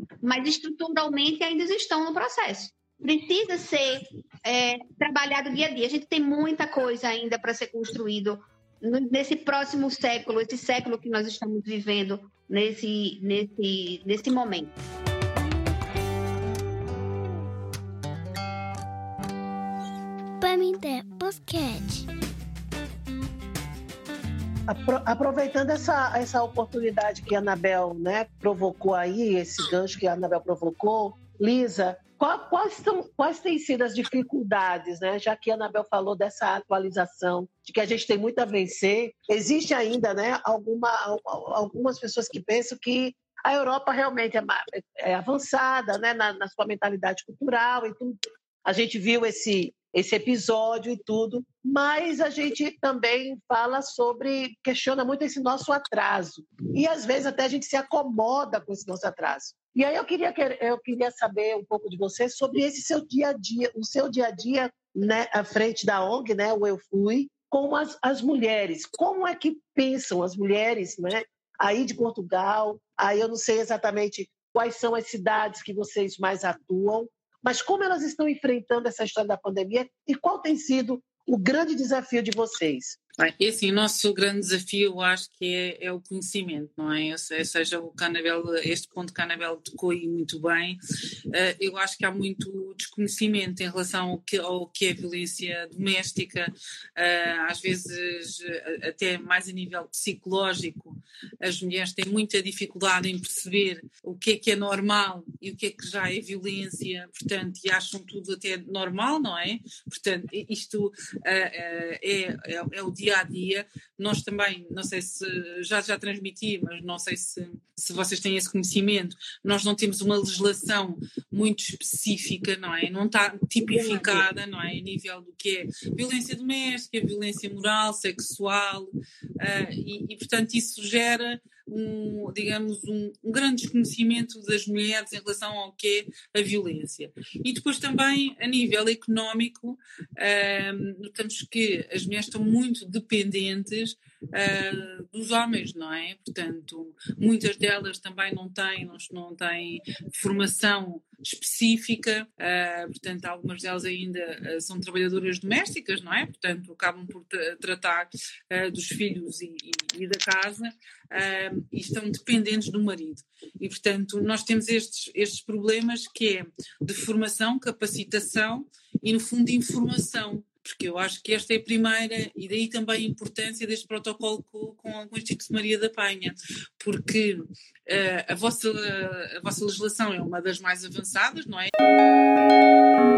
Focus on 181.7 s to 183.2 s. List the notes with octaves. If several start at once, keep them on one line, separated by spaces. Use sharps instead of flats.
D#5
C#4 G#4 F#5
G#5
C#4 G#4 D#5
F#5
D#5
B3 G#4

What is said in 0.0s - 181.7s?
mas estruturalmente ainda estão no processo. Precisa ser é, trabalhado dia a dia. A gente tem muita coisa ainda para ser construído nesse próximo século, esse século que nós estamos vivendo nesse, nesse, nesse momento. Pamité Podcast. Aproveitando essa, essa oportunidade que a Anabel né, provocou aí, esse gancho que a Anabel provocou, Lisa, quais, são, quais têm sido as dificuldades, né? Já que a Anabel falou dessa atualização, de que a gente tem muito a vencer, existe ainda, né, alguma, algumas pessoas que pensam que A Europa realmente é, é avançada né, na, na, sua mentalidade cultural e tudo. A gente viu esse, esse episódio e tudo, mas a gente também fala sobre, questiona muito esse nosso atraso. E às vezes até a gente se acomoda com esse nosso atraso. E aí eu queria, eu queria saber um pouco de você sobre esse seu dia a dia, o seu dia a dia né, à frente da ONG, né, o Eu Fui, com as, as mulheres. Como é que pensam as mulheres né, aí de Portugal? Aí eu não sei exatamente quais são as cidades que vocês mais atuam, mas como elas estão enfrentando essa história da pandemia e qual tem sido o grande desafio de vocês? Bem, assim, o nosso grande desafio, eu acho que é, é o conhecimento, não é? Ou seja, o Canabel, este ponto Canabel tocou aí muito bem, uh, eu acho que há muito desconhecimento em relação ao que, ao que é violência doméstica, uh, às vezes uh, até mais a nível psicológico, as mulheres têm muita dificuldade em perceber o que é que é normal e o que é que já é violência, portanto, e acham tudo até normal, não é? Portanto, isto é, é, é o dia a dia. Nós também, não sei se já já transmiti, mas não sei se, se vocês têm esse conhecimento, nós não temos uma legislação muito específica, não é? Não está tipificada, não é? A nível do que é violência doméstica, violência moral, sexual, uh, e, e portanto isso gera um, digamos, um, um, grande desconhecimento das mulheres em relação ao que é a violência. E depois também, a nível económico, uh, notamos que as mulheres estão muito dependentes uh, dos homens, não é? Portanto, muitas delas também não têm, não, têm formação específica, uh, portanto, algumas delas ainda uh, são trabalhadoras domésticas, não é? Portanto, acabam por tra tratar uh, dos filhos e, e, e da casa e estão dependentes do marido. E, portanto, nós temos estes, estes problemas que é de formação, capacitação e, no fundo, de informação porque eu acho que esta é a primeira, e daí também a importância deste protocolo com, com, o Instituto Maria da Penha, porque uh, a, vossa, a vossa legislação é uma das mais avançadas, não é?